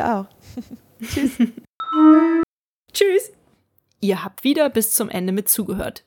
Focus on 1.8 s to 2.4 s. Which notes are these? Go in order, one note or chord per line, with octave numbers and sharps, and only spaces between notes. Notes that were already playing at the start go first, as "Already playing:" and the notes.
Already playing: E6
D#4 C6
E4 A6